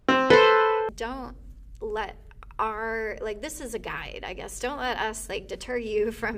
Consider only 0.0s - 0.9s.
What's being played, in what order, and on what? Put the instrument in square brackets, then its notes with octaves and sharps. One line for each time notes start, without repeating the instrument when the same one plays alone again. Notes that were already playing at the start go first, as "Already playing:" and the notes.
[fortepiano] C4
[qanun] A4 C5 [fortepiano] B4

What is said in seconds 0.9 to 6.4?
Don't let our like this is a guide i guess don't let us like deter you from